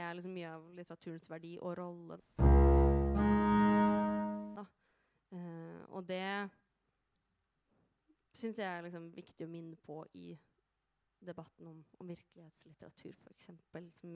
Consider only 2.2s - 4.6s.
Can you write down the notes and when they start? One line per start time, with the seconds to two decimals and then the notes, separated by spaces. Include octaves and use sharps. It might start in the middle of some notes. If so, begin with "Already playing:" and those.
2.39 C#2
3.16 G#3 D#4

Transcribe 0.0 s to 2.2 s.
er liksom mye av litteraturens verdi og rolle,